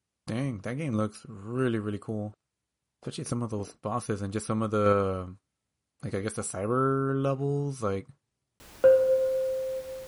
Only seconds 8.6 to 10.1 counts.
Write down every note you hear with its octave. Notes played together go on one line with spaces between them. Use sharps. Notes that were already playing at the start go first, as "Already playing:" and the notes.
C5